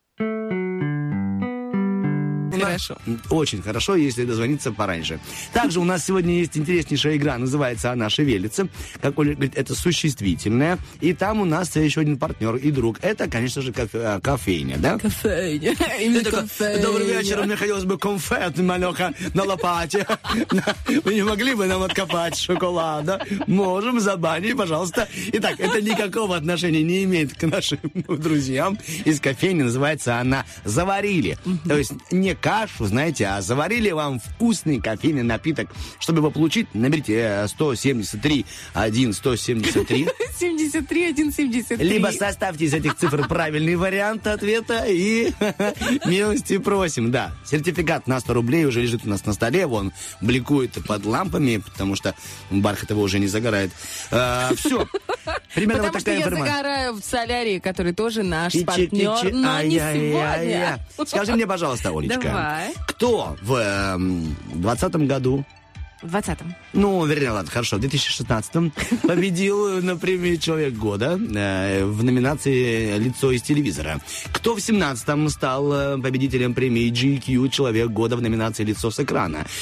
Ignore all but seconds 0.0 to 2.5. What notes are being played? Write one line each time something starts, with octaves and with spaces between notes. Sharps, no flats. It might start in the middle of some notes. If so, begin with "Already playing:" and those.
A3
F#3
D3
G2
B3
G3
D3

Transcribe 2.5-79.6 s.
у нас... хорошо. Очень хорошо, если дозвониться пораньше. Также у нас сегодня есть интереснейшая игра, называется она «Шевелится». Как Оля говорит, это существительное. И там у нас еще один партнер и друг. Это, конечно же, кофе- э, кофейня, да? Кофейня. Именно кофейня. Добрый вечер, мне хотелось бы конфет, малеха, на лопате. Вы не могли бы нам откопать шоколада? Можем, забани, пожалуйста. Итак, это никакого отношения не имеет к нашим друзьям из кофейни. Называется она «Заварили». То есть не кашу, знаете, а заварили вам вкусный кофейный напиток. Чтобы его получить, наберите э, 173 1 173 73, 173. либо составьте из этих цифр правильный вариант ответа и милости просим. Да, сертификат на 100 рублей уже лежит у нас на столе, вон, бликует под лампами, потому что бархат его уже не загорает. все. Примерно Потому вот что такая я информация. загораю в солярии, который тоже наш Кичи, партнер, но не сегодня. Скажи мне, пожалуйста, Олечка, Давай. кто в 2020 году В 20-м. ну, вернее, ладно, хорошо, в 2016-м победил на премии «Человек года» э, в номинации «Лицо из телевизора». Кто в 17-м стал э, победителем премии GQ «Человек года» в номинации «Лицо с экрана»?